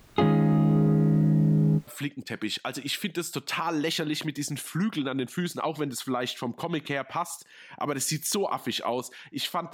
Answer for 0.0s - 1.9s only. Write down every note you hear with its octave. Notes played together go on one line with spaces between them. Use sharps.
D#3 G#3 C#4 F4 G#4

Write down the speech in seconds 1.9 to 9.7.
Flickenteppich. Also ich finde es total lächerlich mit diesen Flügeln an den Füßen, auch wenn das vielleicht vom Comic her passt. Aber das sieht so affig aus. Ich fand